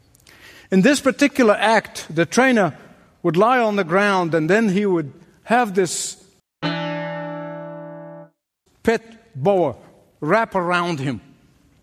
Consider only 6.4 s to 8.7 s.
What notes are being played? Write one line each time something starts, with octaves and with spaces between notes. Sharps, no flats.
E3 D4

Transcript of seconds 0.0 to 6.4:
In this particular act, the trainer would lie on the ground and then he would have this